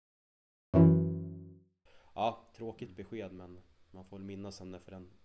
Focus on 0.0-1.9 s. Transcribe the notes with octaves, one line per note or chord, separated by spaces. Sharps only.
F#2 E3